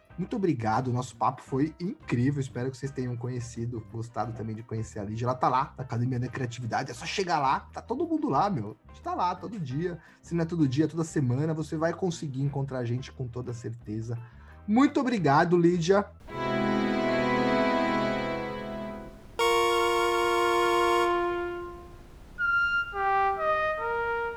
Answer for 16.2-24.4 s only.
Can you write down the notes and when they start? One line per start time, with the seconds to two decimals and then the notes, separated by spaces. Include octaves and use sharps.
16.32 C3 G#3 B3 E4 F#4
19.39 F4 A#4 C#6
22.40 F6
22.95 G4
23.39 D#5
23.80 A#4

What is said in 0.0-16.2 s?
muito obrigado, nosso papo foi incrível. Espero que vocês tenham conhecido, gostado também de conhecer a Lígia. Ela tá lá, na Academia da Criatividade. É só chegar lá, tá todo mundo lá, meu. A gente tá lá todo dia. Se não é todo dia, toda semana, você vai conseguir encontrar a gente com toda certeza. Muito obrigado, Lídia.